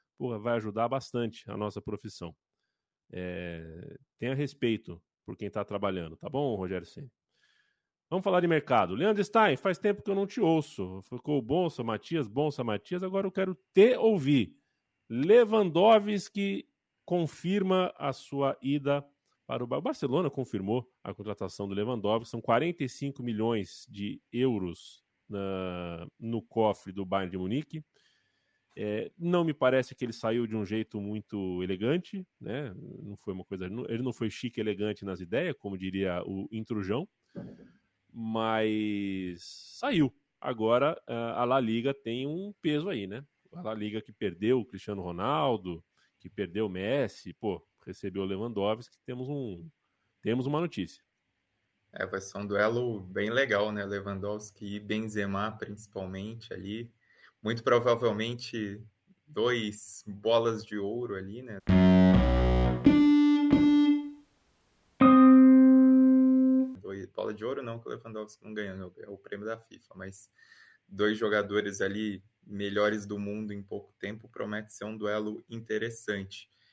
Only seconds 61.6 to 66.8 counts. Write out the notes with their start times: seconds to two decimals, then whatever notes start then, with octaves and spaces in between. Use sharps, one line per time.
61.69 F#2
62.14 B1
62.86 D4
63.53 D4
65.01 C4 D#6